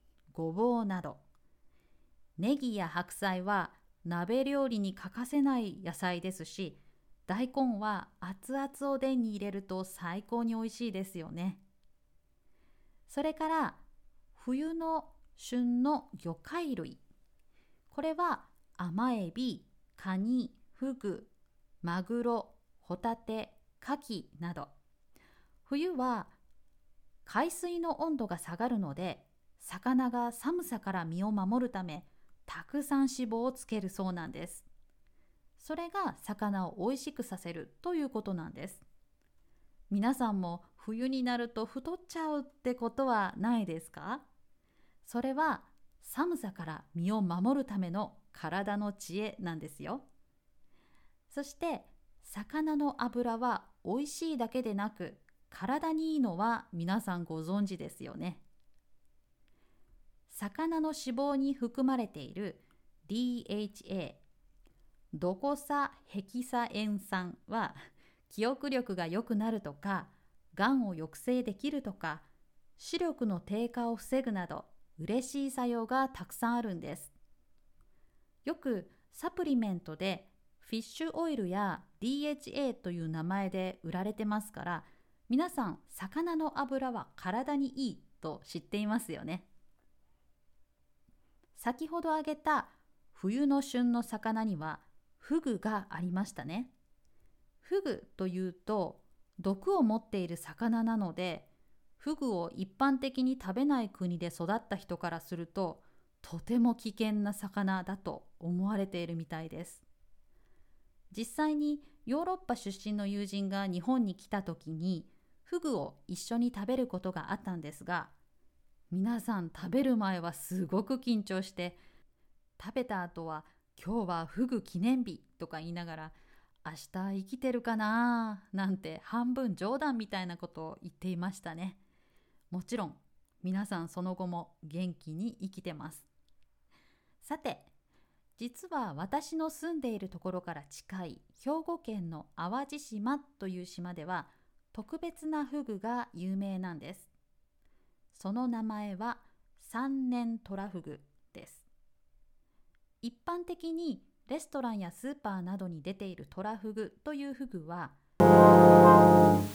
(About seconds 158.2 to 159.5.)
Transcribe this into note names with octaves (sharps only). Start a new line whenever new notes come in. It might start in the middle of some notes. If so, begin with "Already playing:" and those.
Already playing: G2 D3 F3 G#3 D#4
C5
C5